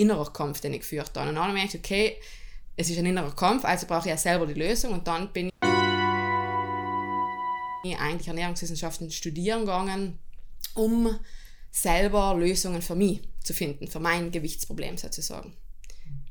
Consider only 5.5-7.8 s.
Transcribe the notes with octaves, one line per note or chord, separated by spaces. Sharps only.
G2 F4 F#4 F#5 B5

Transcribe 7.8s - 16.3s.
ich eigentlich Ernährungswissenschaften studieren gegangen, um selber Lösungen für mich zu finden, für mein Gewichtsproblem sozusagen.